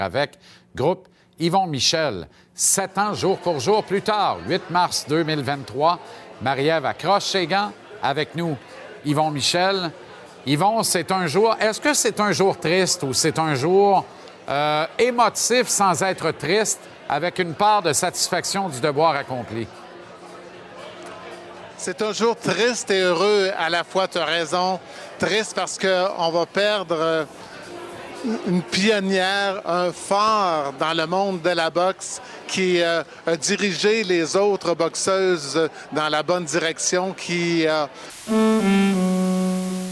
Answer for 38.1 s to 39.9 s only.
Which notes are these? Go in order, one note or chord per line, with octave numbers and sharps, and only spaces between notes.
A3
G3
F#3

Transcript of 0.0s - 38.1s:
avec groupe Yvon Michel. Sept ans, jour pour jour plus tard, 8 mars 2023, Marie-Ève accroche ses gants avec nous Yvon Michel. Yvon, c'est un jour. Est-ce que c'est un jour triste ou c'est un jour euh, émotif sans être triste, avec une part de satisfaction du devoir accompli? C'est un jour triste et heureux à la fois, tu as raison. Triste parce qu'on va perdre une pionnière, un phare dans le monde de la boxe qui euh, a dirigé les autres boxeuses dans la bonne direction, qui euh,